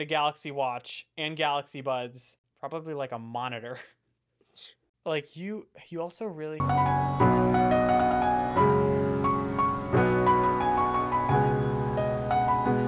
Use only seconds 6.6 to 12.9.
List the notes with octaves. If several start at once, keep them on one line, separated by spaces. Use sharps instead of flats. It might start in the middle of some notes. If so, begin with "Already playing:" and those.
Already playing: F#1 F#2 F#3 B3 C#6
F#5
B5
G#5
B1 B2 F#3 B3 B5
F#5
D#5
F#5
F#5
F#5
G#5
F#2 C#3 G#3 B5
C#6
C#6
B1 B2 F#3 B3
B5
B5
G#5
C#6
C#6
B5
C#2 B2 G#3 B3 G#5
D#5
F#5
B5
B2 G#3 B3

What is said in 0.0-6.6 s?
a Galaxy Watch and Galaxy Buds, probably like a monitor. like you you also really